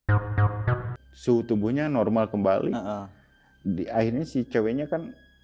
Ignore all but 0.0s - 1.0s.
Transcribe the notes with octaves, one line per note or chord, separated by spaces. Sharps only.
G#2
G#2
B2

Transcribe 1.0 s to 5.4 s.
suhu tubuhnya normal kembali Heeh. di akhirnya si ceweknya kan